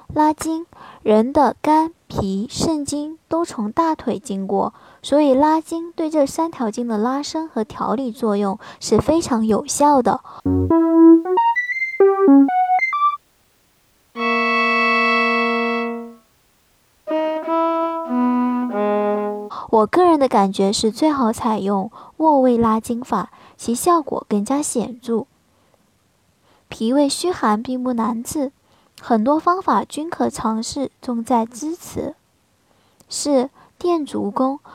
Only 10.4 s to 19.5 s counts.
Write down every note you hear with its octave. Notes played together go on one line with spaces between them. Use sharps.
F#2
E4
F#4
A#5
B6
C7
G4
C#4
F#5
C7
D6
A#3 E5 C#6
D#4
E4
B3
G#3